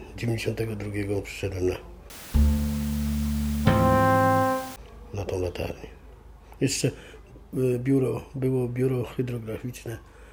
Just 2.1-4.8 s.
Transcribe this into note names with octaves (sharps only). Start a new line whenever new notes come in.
D2
G#2 E3 F3 C4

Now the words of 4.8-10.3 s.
na tą latarnię. Jeszcze y, biuro, było biuro hydrograficzne